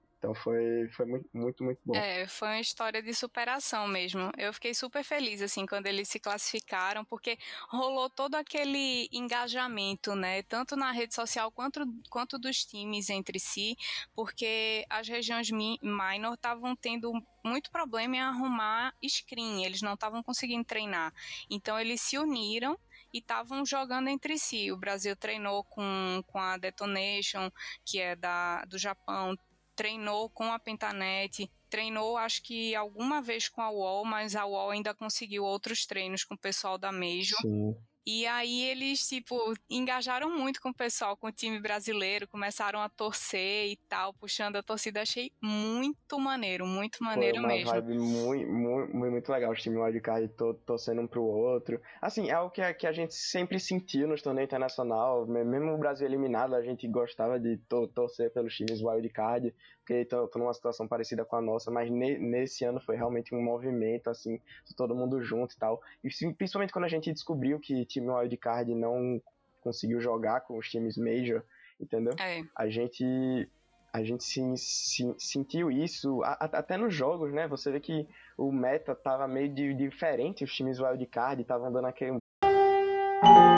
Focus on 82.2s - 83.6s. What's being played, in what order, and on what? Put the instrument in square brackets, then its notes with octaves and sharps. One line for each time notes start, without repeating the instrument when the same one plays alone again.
[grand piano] G4
[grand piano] A#1 G4 F#7 [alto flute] G#5
[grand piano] F3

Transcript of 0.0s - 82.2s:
Então foi, foi muito, muito, muito bom. É, foi uma história de superação mesmo. Eu fiquei super feliz, assim, quando eles se classificaram, porque rolou todo aquele engajamento, né? Tanto na rede social quanto, quanto dos times entre si, porque as regiões minor estavam tendo muito problema em arrumar screen, eles não estavam conseguindo treinar. Então eles se uniram e estavam jogando entre si. O Brasil treinou com, com a Detonation, que é da, do Japão, treinou com a Pentanet, treinou acho que alguma vez com a UOL, mas a UOL ainda conseguiu outros treinos com o pessoal da Major. Sim. E aí eles, tipo, engajaram muito com o pessoal, com o time brasileiro, começaram a torcer e tal, puxando a torcida. Achei muito maneiro, muito maneiro Foi uma mesmo. Vibe muito, muito, muito legal, os times wildcard to, torcendo um pro outro. Assim, é algo que a, que a gente sempre sentiu nos torneios internacional, mesmo o Brasil eliminado, a gente gostava de to, torcer pelos times wildcard, porque estão numa situação parecida com a nossa, mas ne, nesse ano foi realmente um movimento, assim, todo mundo junto e tal. E principalmente quando a gente descobriu que time wildcard não conseguiu jogar com os times major, entendeu? É. A gente a gente se, se, sentiu isso a, a, até nos jogos, né? Você vê que o meta tava meio de, diferente, os times wildcard estavam dando aquele.